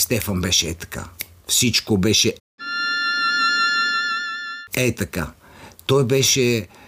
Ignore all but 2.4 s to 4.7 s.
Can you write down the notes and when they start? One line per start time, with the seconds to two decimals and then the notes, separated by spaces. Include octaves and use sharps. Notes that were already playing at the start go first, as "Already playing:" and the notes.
2.65 F6 A6